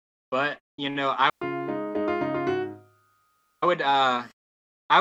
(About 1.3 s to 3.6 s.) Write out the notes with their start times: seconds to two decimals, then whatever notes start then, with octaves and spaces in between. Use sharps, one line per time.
1.41 C#3 F4
1.68 G#3 D#4
1.95 G#3 D#4
2.08 F4
2.21 C#3 D#4
2.34 F4
2.46 G#2 F#4